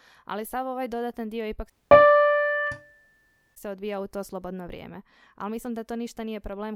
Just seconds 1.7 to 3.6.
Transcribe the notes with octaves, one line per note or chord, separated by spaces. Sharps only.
D5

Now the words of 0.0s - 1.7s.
Ali sav ovaj dodatan dio ipak